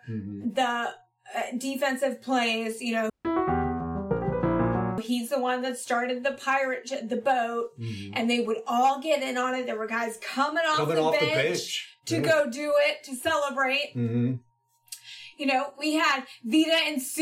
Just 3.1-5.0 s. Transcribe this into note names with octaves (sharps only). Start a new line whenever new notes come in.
E4
F#4
E2 G4
E2
E2
G3
A#1 A#4
G4
A#1 B4
A#1 E4
A#2
F#3